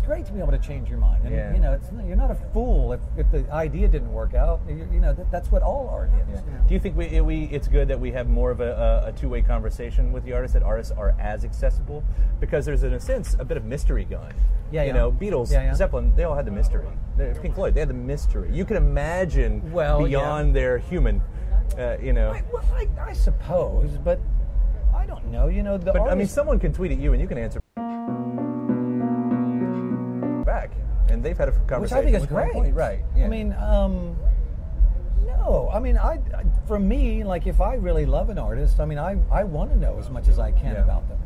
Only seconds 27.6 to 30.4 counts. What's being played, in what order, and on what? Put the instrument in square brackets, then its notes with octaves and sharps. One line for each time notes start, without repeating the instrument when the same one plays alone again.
[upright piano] A#3
B2
D4
B2
A#3
B2
F#3
B2
D4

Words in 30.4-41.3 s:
back, and they've had a conversation. which I think is great. Point. right? yeah. I mean, um, no. I mean, I, I for me, like if I really love an artist, I mean, I, I want to know as much as I can Yeah. about them.